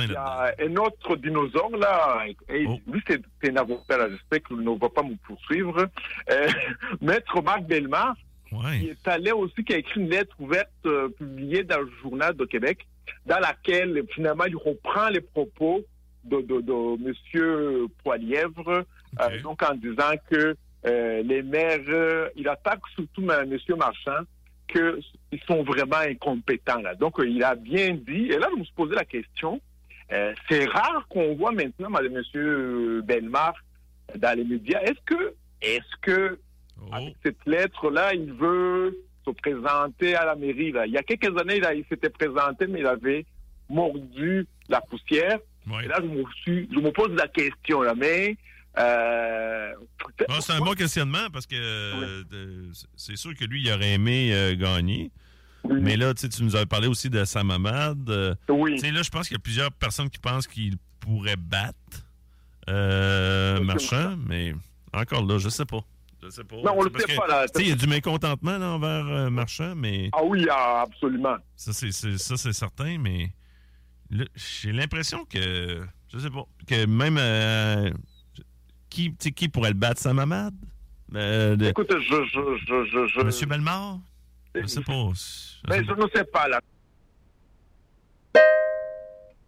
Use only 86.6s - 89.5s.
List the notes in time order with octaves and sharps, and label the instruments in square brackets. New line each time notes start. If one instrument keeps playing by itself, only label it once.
[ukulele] C5 D#5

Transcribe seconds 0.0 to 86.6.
a un autre dinosaure, là. Et Oh. Lui, c'est un avocat. J'espère qu'il ne va pas me poursuivre. Euh, Maître Marc Bellemare, qui Ouais. est allé aussi, qui a écrit une lettre ouverte publiée dans le journal de Québec, dans laquelle, finalement, il reprend les propos de, de, de Monsieur Poilièvre, euh, donc en disant que euh, les maires, euh, il attaque surtout M. Marchand, qu'ils sont vraiment incompétents. Là. Donc, il a bien dit, et là, je me suis posé la question, euh, c'est rare qu'on voit maintenant Monsieur Belmar dans les médias. Est-ce que, est-ce que Oh. avec cette lettre-là, il veut se présenter à la mairie. Là? Il y a quelques années, il, s'était présenté, mais il avait mordu la poussière. Ouais. Et là, je me, suis, je me pose la question, là, mais... Euh, c'est un bon questionnement parce que euh, c'est sûr que lui, il aurait aimé euh, gagner. Oui. Mais là, tu nous avais parlé aussi de Sam Hamad. Oui. Là, je pense qu'il y a plusieurs personnes qui pensent qu'il pourrait battre euh, Marchand, mais encore là, je sais pas. Je sais pas. Non, on le sait pas, là. Il y a du mécontentement là, envers euh, Marchand, mais Ah oui, ah, absolument. ça, c'est certain, mais j'ai l'impression que, je sais pas, que même euh, qui, qui pourrait le battre, Sam Hamad? Euh, de- Écoute, je... je, je, je, Monsieur Bellemare? Je sais pas. Sais je ne sais pas, là.